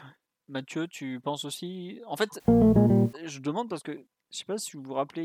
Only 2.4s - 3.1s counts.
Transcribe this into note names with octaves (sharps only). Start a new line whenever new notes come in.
A#1 A#3
A3
A#2 G#3
G3